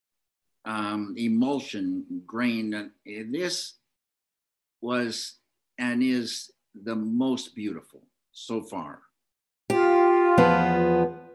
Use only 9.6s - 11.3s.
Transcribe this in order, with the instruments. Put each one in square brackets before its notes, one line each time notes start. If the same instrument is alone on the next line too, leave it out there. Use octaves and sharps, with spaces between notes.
[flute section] F4 [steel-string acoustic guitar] G4
[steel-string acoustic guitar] E2 F3 B3